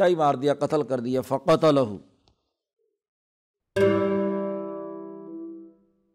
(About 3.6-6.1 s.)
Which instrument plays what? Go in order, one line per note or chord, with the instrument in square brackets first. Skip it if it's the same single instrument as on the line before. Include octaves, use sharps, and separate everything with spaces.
[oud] E3 G3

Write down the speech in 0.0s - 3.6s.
ہی مار دیا، قتل کر دیا فقت لہو